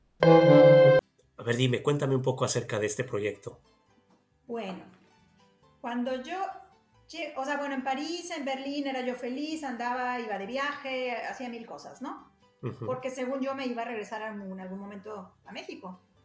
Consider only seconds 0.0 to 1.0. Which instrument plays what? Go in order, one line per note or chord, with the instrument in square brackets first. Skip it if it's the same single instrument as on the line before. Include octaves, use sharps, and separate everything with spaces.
[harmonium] E3 [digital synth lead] C5
[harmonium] D3
C#3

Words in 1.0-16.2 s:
A ver, dime, cuéntame un poco acerca de este proyecto. Bueno, cuando yo, o sea, bueno, en París, en Berlín era yo feliz, andaba, iba de viaje, hacía mil cosas, ¿no? Porque según yo me iba a regresar en algún- en algún momento a México.